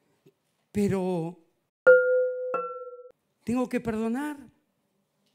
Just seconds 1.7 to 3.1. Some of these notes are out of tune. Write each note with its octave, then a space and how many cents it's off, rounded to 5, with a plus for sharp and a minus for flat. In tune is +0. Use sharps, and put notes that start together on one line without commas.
B4 +35
B4 -25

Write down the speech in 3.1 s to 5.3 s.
tengo que perdonar.